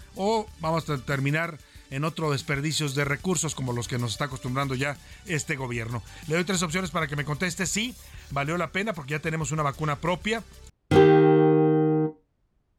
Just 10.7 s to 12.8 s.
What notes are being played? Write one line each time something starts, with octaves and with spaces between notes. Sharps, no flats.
D#3 A#3 G4